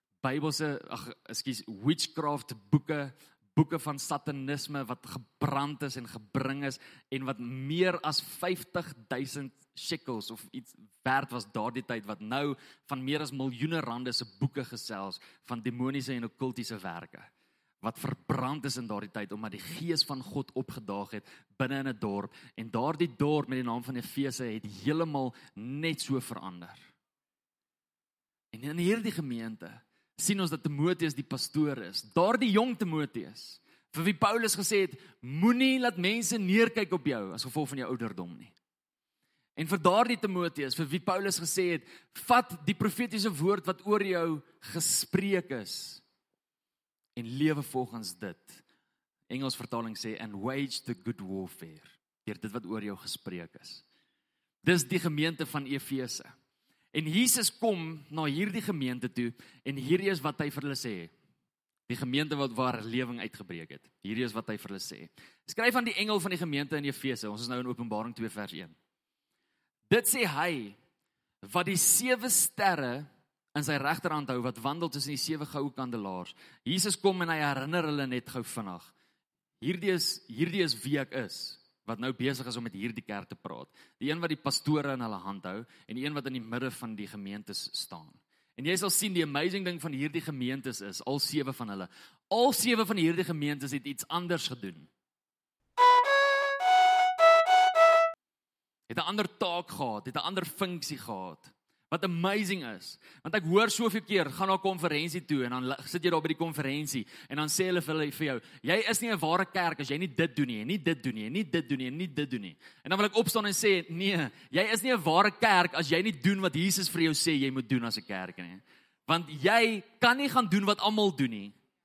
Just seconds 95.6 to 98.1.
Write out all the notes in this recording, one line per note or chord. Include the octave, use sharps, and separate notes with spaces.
B4
C#5
F#5
E5
F#5
E5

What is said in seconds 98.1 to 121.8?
Het 'n ander taak gehad, het 'n ander funksie gehad. Wat amazing is, want ek hoor soveel keer gaan na 'n konferensie toe en dan sit jy daar by die konferensie en dan sê hulle vir hulle vir jou, jy is nie 'n ware kerk as jy nie dit doen nie, nie dit doen nie, nie dit doen nie, nie dit doen nie. En dan wil ek opstaan en sê, nee, jy is nie 'n ware kerk as jy nie doen wat Jesus vir jou sê jy moet doen as 'n kerk nie. Want jy kan nie gaan doen wat almal doen nie.